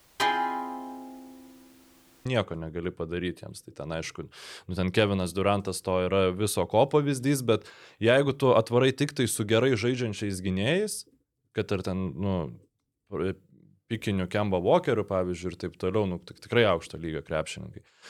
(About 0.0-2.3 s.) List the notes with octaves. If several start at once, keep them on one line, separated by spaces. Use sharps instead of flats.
C4 E4 F4 G#4 D#5 G#5